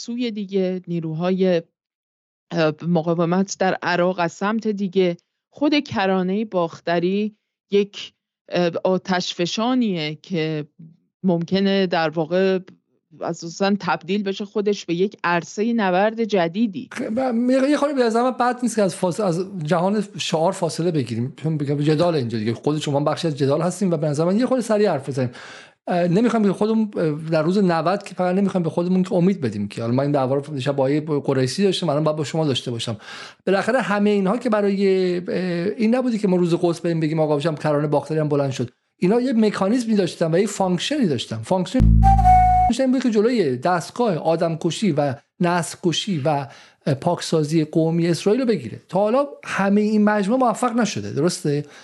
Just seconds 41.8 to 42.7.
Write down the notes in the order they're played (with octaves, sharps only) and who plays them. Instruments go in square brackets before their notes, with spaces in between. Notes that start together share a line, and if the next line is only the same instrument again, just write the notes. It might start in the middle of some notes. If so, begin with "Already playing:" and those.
Already playing: [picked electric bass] A1 A2
[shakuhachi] G5
G5
F#5